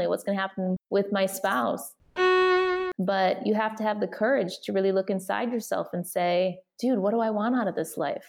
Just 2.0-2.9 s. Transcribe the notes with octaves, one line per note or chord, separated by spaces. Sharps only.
F#4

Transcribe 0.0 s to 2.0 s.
What's going to happen with my spouse?